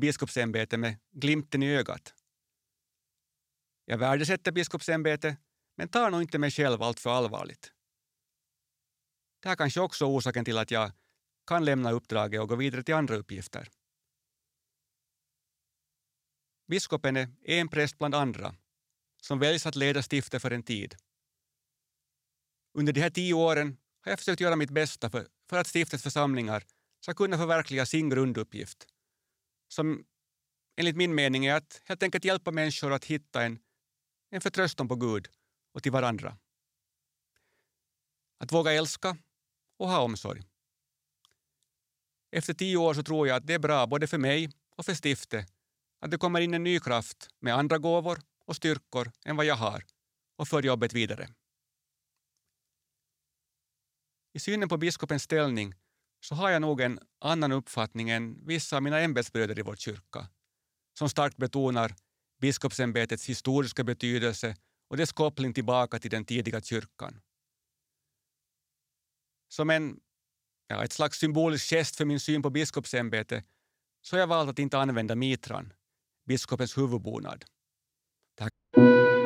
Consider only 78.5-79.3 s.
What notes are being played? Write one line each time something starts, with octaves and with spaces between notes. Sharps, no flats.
B2 B4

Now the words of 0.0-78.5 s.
biskopsämbetet med glimten i ögat. Jag värdesätter biskopsämbetet, men tar nog inte mig själv allt för allvarligt. Det här kanske också är orsaken till att jag kan lämna uppdraget och gå vidare till andra uppgifter. Biskopen är en präst bland andra som väljs att leda stiftet för en tid. Under de här tio åren har jag försökt göra mitt bästa för, för att stiftets församlingar ska kunna förverkliga sin grunduppgift, som enligt min mening är att helt enkelt hjälpa människor att hitta en, en förtröstan på Gud och till varandra. Att våga älska och ha omsorg. Efter tio år så tror jag att det är bra både för mig och för stiftet att det kommer in en ny kraft med andra gåvor och styrkor än vad jag har och för jobbet vidare. I synen på biskopens ställning så har jag nog en annan uppfattning än vissa av mina ämbetsbröder i vår kyrka, som starkt betonar biskopsämbetets historiska betydelse och dess koppling tillbaka till den tidiga kyrkan. Som en, ja, ett slags symbolisk gest för min syn på biskopsämbetet så har jag valt att inte använda mitran, biskopens huvudbonad. Det här